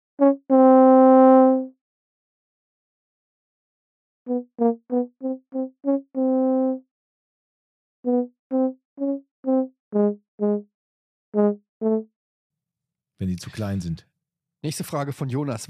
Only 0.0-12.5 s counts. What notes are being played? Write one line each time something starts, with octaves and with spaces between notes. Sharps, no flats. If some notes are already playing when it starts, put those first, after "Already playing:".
C#4
C4
B3
A#3
B3
C4
C4
C#4
C4
B3
C4
C#4
C4
G#3
G#3
G#3
A3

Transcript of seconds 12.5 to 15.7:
wenn die zu klein sind. Nächste Frage von Jonas.